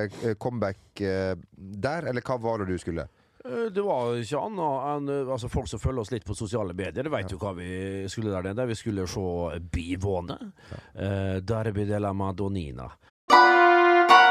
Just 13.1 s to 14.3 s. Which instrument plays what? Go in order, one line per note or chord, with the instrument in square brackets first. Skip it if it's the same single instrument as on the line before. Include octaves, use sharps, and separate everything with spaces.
[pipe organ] F4 [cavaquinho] D5 F#5 B5
[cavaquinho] A#4 C#5 F#5 B5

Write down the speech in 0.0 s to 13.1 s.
uh, comeback der, eller hva var det du skulle? Eh, Det var ikke annet enn eh, altså folk som følger oss litt på sosiale medier, Det vet jo hva vi skulle der nede. Vi skulle se Bivåne. Eh, Derby de la Madonina